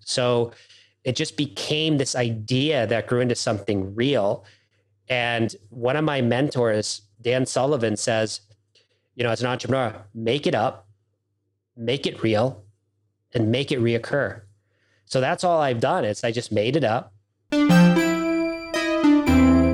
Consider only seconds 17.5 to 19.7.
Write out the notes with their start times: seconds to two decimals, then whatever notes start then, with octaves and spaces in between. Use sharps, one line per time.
17.52 D4
17.69 F3 G5 E6 G6
17.96 E4 D7
18.74 E4 D#5
19.04 D4
19.26 E2 C4 E4 D7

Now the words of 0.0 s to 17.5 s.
So it just became this idea that grew into something real. And one of my mentors, Dan Sullivan, says, you know, as an entrepreneur, make it up, make it real, and make it reoccur. So that's all I've done is I just made it up.